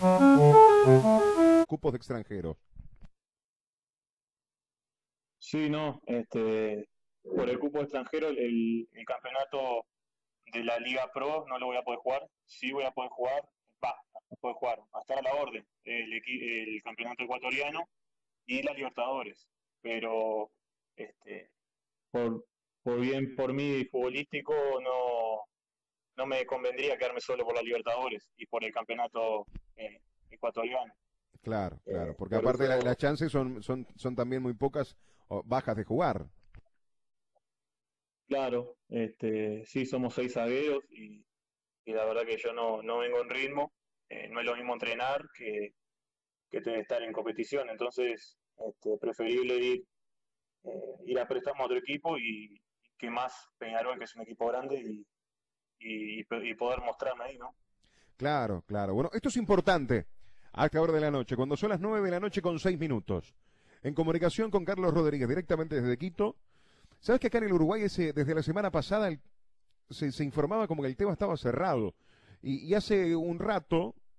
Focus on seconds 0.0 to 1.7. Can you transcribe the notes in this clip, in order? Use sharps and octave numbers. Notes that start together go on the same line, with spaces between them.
F#3
C#4
D3
A4
G#4
C3
A3
G#4
E4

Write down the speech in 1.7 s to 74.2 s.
cupos de extranjeros. Sí, no, este, por el cupo extranjero, el, campeonato de la Liga Pro no lo voy a poder jugar. Sí voy a poder jugar, va, puedo jugar, a estar a la orden, el, el campeonato ecuatoriano y la Libertadores. Pero, este, por, por bien, por mí futbolístico, no, no me convendría quedarme solo por la Libertadores y por el campeonato eh, ecuatoriano. Claro, claro, Eh, porque por aparte la- las chances son, son, son también muy pocas o bajas de jugar. Claro, este, sí, somos seis zagueros y, y la verdad que yo no, no vengo en ritmo. Eh, no es lo mismo entrenar que, que estar en competición. Entonces, este, preferible ir, eh, ir a préstamo a otro equipo y, y que más Peñarol, que es un equipo grande, y, y, poder mostrarme ahí, ¿no? Claro, claro. Bueno, esto es importante a esta hora de la noche, cuando son las nueve de la noche con seis minutos. En comunicación con Carlos Rodríguez, directamente desde Quito. ¿Sabes que acá en el Uruguay ese, desde la semana pasada se, informaba como que el tema estaba cerrado? Y, y hace un rato,